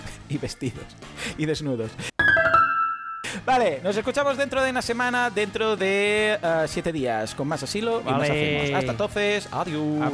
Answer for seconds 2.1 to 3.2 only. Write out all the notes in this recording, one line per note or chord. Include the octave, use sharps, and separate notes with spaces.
G#6
G6
E5
F6
E6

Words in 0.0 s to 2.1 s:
y vestidos y desnudos.